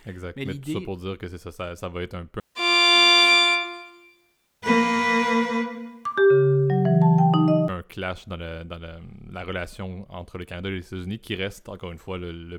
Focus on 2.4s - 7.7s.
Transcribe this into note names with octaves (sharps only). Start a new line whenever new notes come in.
F4 D6
A#3 B4
D6
G4
C#3
F#3
E3
A5
G5
D#4
D#5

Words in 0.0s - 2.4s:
Exact. Mais Mais, tout ça pour dire que c'est ça, ça, ça va être un peu